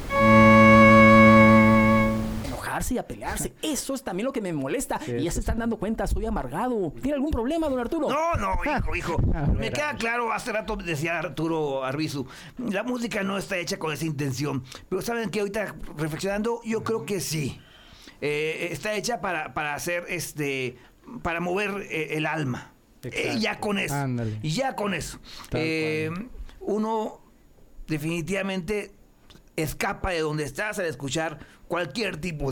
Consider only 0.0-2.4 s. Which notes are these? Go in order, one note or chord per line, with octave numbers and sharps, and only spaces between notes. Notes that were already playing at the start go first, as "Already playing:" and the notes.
A2 C#5